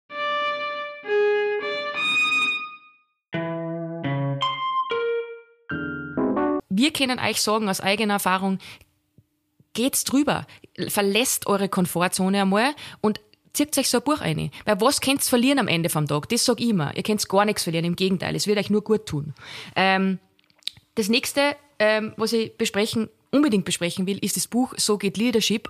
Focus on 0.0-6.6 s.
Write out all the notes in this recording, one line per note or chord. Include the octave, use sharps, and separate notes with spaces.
D5
G#4
D5
D#6
E3
C#3
C6
A#4
E2 D3 F6 G6
G#3 B3 C4 E4 F#4
D4 F#4